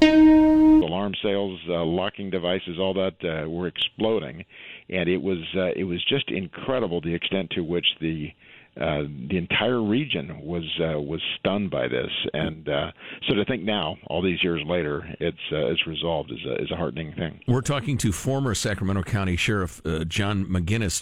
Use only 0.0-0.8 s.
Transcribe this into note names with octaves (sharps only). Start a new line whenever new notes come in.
D#4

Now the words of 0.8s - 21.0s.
alarm sales, uh, locking devices, all that uh, were exploding, and it was uh, it was just incredible the extent to which the uh, the entire region was uh, was stunned by this, and uh, so to think now, all these years later, it's uh, it's resolved is a, is a heartening thing. We're talking to former Sacramento County Sheriff uh, John McGinness.